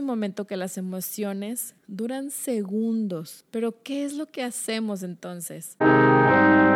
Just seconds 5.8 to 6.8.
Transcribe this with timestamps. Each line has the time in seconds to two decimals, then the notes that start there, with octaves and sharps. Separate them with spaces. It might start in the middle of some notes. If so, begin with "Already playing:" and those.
Already playing: C3 D#3 G#3 C4 D#4
6.25 G#2 G3 C4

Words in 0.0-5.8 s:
momento que las emociones duran segundos, pero ¿qué es lo que hacemos entonces?